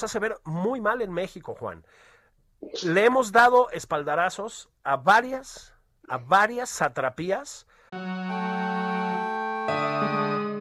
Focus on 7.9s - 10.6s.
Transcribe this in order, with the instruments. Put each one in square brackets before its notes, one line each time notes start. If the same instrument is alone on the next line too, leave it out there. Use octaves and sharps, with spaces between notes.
[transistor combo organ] F#3
[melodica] A3 G5
[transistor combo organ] D3 D#6 [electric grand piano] E5
[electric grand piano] G#3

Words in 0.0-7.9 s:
hace ver muy mal en México, Juan. Le hemos dado espaldarazos a varias, a varias satrapías